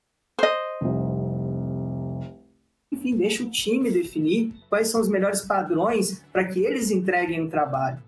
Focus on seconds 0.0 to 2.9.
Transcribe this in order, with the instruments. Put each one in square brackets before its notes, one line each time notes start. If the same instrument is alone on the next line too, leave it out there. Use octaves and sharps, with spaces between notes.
[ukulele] C5 D#5
[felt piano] F1 C2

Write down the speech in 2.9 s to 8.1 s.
Enfim, deixa o time definir quais são os melhores padrões para que eles entreguem o trabalho.